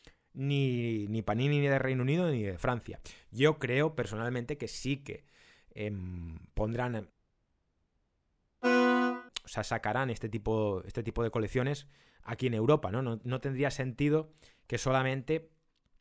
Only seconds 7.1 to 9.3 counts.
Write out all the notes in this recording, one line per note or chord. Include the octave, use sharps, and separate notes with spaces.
B3 F4 B4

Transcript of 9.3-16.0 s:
o sea, sacarán este tipo, este tipo de colecciones aquí en Europa, ¿no? No, tendría sentido que solamente